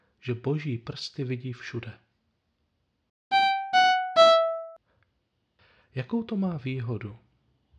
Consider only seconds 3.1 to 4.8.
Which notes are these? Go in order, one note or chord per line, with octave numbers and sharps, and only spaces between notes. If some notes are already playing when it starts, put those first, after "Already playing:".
G5
F#5
E5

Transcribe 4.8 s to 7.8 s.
Jakou to má výhodu?